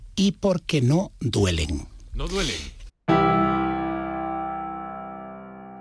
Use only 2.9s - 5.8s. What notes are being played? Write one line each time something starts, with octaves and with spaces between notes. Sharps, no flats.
C2 E3 E4 G4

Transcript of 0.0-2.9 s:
y porque no duelen. No duelen.